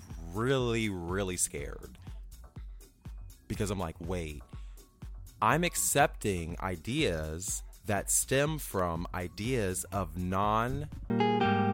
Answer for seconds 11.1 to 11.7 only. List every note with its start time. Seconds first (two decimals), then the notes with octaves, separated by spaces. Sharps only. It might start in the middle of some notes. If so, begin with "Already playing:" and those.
Already playing: A#2 G3 A#3
11.20 G#4
11.40 G#2 G3 A#3 G4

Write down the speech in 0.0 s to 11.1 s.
really really scared because I'm like, wait, I'm accepting ideas that stem from ideas of non